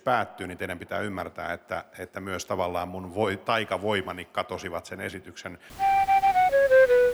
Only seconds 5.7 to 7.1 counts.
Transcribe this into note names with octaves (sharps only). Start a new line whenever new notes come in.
G5
G5
G5
F#5
C#5
C5
B4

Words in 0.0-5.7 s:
päättyy, niin teidän pitää ymmärtää, että, että myös tavallaan mun voi, taikavoimani katosivat sen esityksen